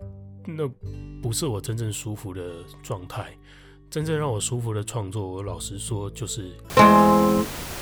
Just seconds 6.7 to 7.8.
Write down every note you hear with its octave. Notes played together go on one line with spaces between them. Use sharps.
E2 G#3 C4